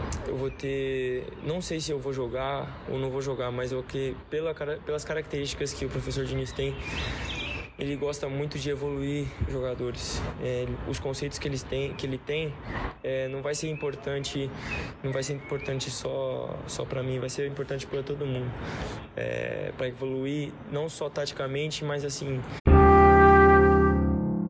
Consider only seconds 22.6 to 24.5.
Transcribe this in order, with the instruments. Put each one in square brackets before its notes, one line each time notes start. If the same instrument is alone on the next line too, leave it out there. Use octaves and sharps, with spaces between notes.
[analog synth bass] D#2 [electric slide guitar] G#2 F3 [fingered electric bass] C#3 [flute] G4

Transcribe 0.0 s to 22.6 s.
eu vou ter. Não sei se eu vou jogar ou não vou jogar, mas eu que pela, pelas características que o professor Diniz tem, ele gosta muito de evoluir jogadores. É, os conceitos que, eles têm, que ele tem é, não vai ser importante, não vai ser importante só só para mim, vai ser importante para todo mundo. para evoluir não só taticamente, mas assim